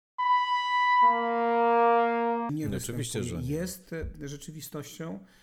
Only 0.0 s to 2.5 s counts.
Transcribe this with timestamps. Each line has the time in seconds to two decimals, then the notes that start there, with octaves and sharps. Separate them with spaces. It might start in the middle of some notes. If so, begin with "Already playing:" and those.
0.20 B5
1.04 A#3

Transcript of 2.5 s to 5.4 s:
nie no występuje. Oczywiście, że nie. Jest e, rzeczywistością